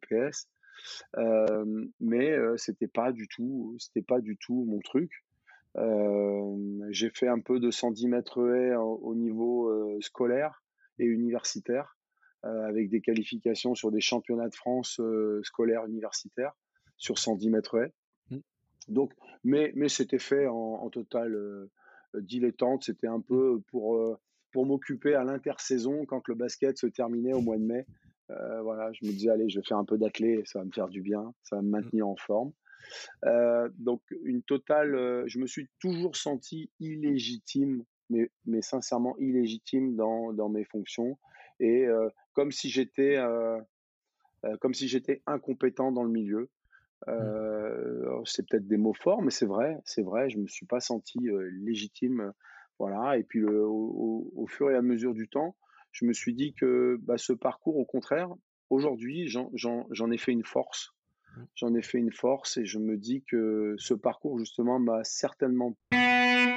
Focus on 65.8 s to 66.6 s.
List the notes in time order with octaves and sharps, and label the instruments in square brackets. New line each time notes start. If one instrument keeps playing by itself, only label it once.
[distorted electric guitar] B3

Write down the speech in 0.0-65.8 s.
PS. Euh, mais euh, c'était pas du tout c'était pas du tout mon truc. Euh, j'ai fait un peu de 110 mètres haies au niveau scolaire et universitaire avec des qualifications sur des championnats de France euh, scolaires universitaires sur 110 mètres haies. Mm. Donc, mais, mais c'était fait en, en total euh, dilettante. C'était un peu pour, pour m'occuper à l'intersaison quand le basket se terminait au mois de mai. Euh, voilà, je me disais, allez, je vais faire un peu d'athlé, ça va me faire du bien, ça va me maintenir en forme. Euh, donc, une totale, je me suis toujours senti illégitime, mais, mais sincèrement illégitime dans, dans mes fonctions. Et euh, comme si j'étais euh, euh, comme si j'étais incompétent dans le milieu. Euh, c'est peut-être des mots forts, mais c'est vrai, c'est vrai. Je me suis pas senti légitime, voilà. Et puis le, au, au, fur et à mesure du temps, je me suis dit que bah, ce parcours, au contraire, aujourd'hui, j'en ai fait une force. J'en ai fait une force et je me dis que ce parcours, justement, m'a certainement